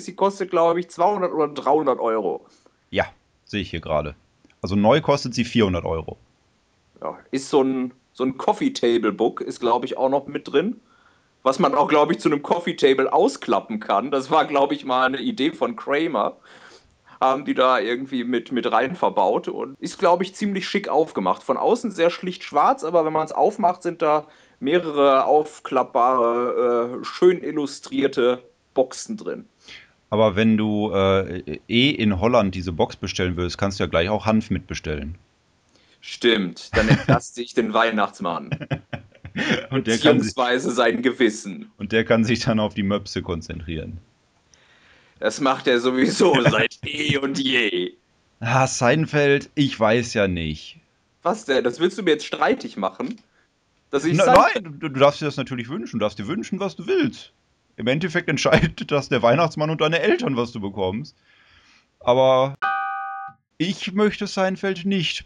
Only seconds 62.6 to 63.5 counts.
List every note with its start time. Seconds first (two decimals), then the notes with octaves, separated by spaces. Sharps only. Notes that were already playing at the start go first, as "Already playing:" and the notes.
62.62 G5 D6 D#6 F#6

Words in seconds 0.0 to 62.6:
Sie kostet, glaube ich, 200 oder 300 Euro. Ja, sehe ich hier gerade. Also neu kostet sie 400 Euro. Ja, ist so ein, so ein Coffee Table Book, ist, glaube ich, auch noch mit drin. Was man auch, glaube ich, zu einem Coffee Table ausklappen kann. Das war, glaube ich, mal eine Idee von Kramer. Haben die da irgendwie mit, mit rein verbaut und ist, glaube ich, ziemlich schick aufgemacht. Von außen sehr schlicht schwarz, aber wenn man es aufmacht, sind da mehrere aufklappbare, äh, schön illustrierte Boxen drin. Aber wenn du äh, eh in Holland diese Box bestellen willst, kannst du ja gleich auch Hanf mitbestellen. Stimmt, dann entlaste ich den Weihnachtsmann. und der Beziehungsweise sich, sein Gewissen. Und der kann sich dann auf die Möpse konzentrieren. Das macht er sowieso seit eh und je. Ah, Seinfeld, ich weiß ja nicht. Was denn? Das willst du mir jetzt streitig machen? Dass ich Na, nein, du, du darfst dir das natürlich wünschen. Du darfst dir wünschen, was du willst. Im Endeffekt entscheidet das der Weihnachtsmann und deine Eltern, was du bekommst. Aber